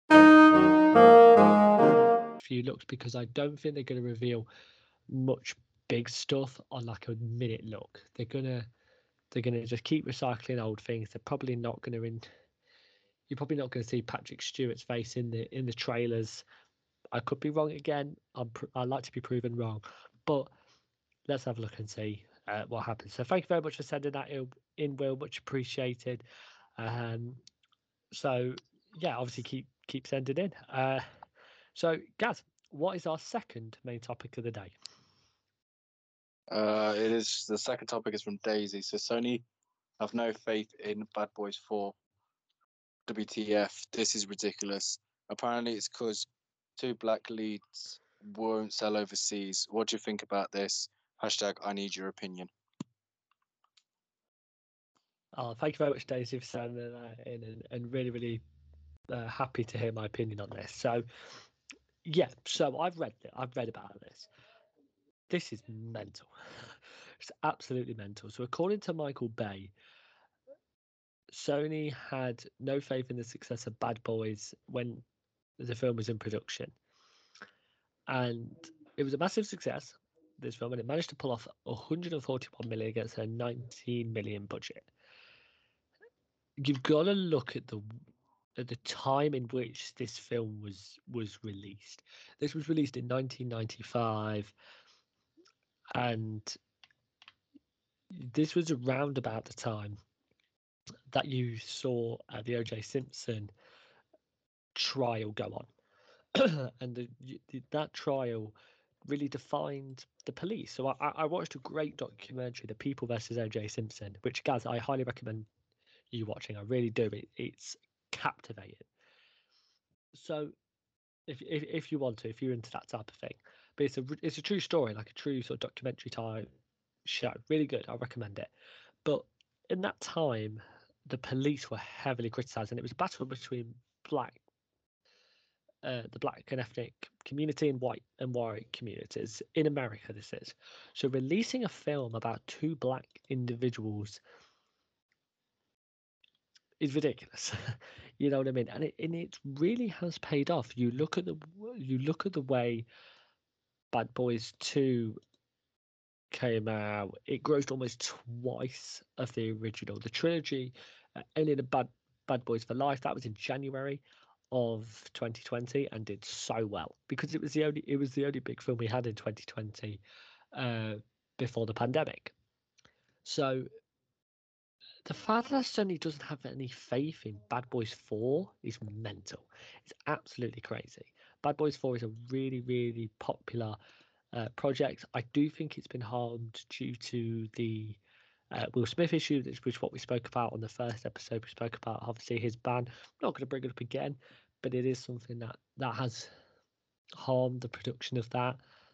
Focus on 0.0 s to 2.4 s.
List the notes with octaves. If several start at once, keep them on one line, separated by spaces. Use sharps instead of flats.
G#2 F3 D#4
F#2 D#3 F#3 D#4
G#2 F3 A#3
G#2 F3 G#3
C3 D#3 F#3 A#3